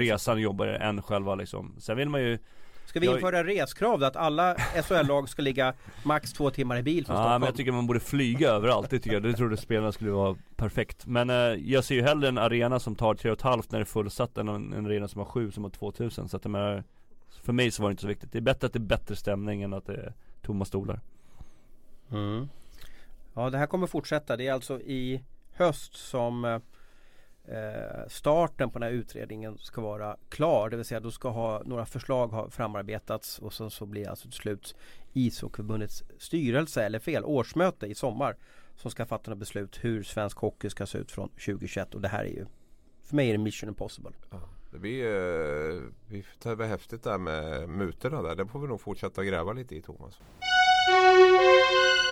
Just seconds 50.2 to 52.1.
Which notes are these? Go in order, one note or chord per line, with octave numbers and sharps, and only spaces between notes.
F#5
F#4
C5
F#6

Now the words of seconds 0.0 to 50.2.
resan jobbigare än själva liksom Sen vill man ju Ska vi Jag- införa reskrav då? Att alla SHL-lag ska ligga max två timmar i bil från Ja Stockholm? men jag tycker man borde flyga överallt, det tycker jag, det trodde spelarna skulle vara perfekt Men eh, jag ser ju hellre en arena som tar 3,5 när det är fullsatt än en, en arena som har 7 som har 2000 Så att jag menar, för mig så var det inte så viktigt Det är bättre att det är bättre stämning än att det är tomma stolar Mm. Ja det här kommer fortsätta. Det är alltså i höst som eh, starten på den här utredningen ska vara klar. Det vill säga då ska ha några förslag ha framarbetats och sen så blir alltså till slut ishockeyförbundets styrelse, eller fel, årsmöte i sommar som ska fatta några beslut hur svensk hockey ska se ut från 2021 och det här är ju för mig är det mission impossible. Det blir uh, vi tar häftigt där med mutorna där. Det får vi nog fortsätta gräva lite i Thomas.